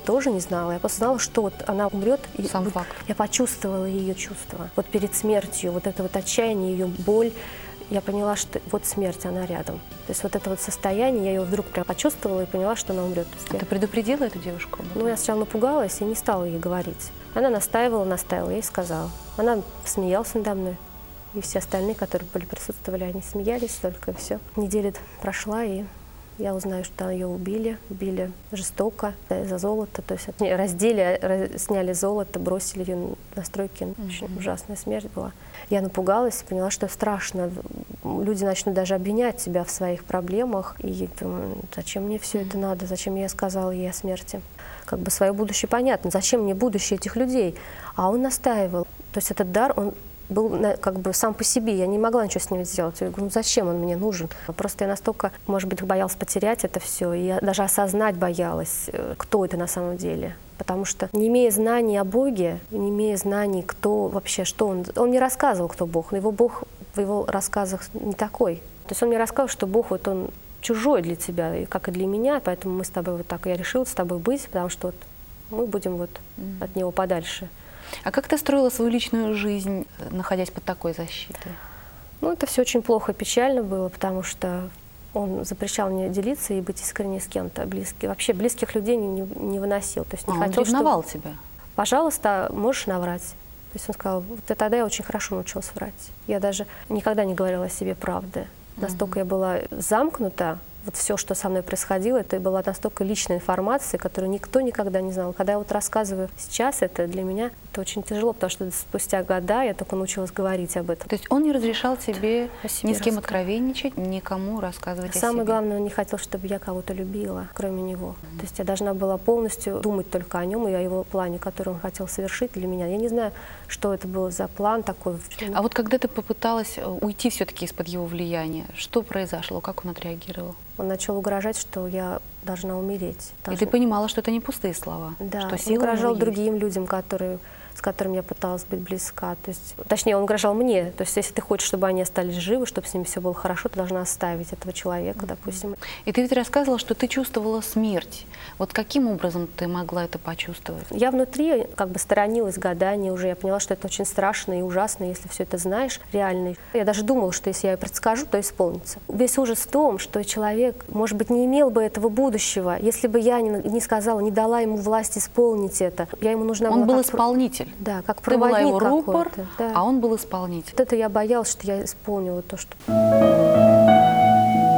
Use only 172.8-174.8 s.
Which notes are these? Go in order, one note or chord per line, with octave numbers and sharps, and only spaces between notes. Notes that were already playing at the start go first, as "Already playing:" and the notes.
A2 E5
C#5
E3 D#5
A2 E5
E3 F#5
A2
E3